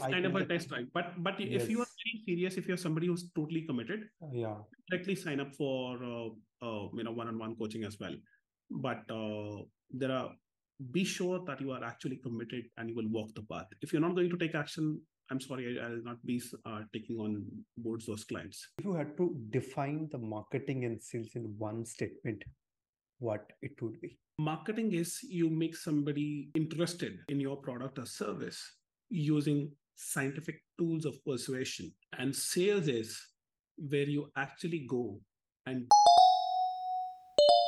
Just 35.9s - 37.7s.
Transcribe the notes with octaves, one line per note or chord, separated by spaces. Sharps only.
G#5
F5
F#5
D5
F5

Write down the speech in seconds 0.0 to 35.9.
I kind of a test drive but but yes. if you are very serious if you're somebody who's totally committed yeah. directly sign up for uh, uh, you know one-on-one coaching as well. But uh, there are be sure that you are actually committed and you will walk the path. If you're not going to take action I'm sorry, I, will not be uh, taking on board those clients. If you had to define the marketing and sales in one statement, what it would be? Marketing is you make somebody interested in your product or service using scientific tools of persuasion. And sales is where you actually go and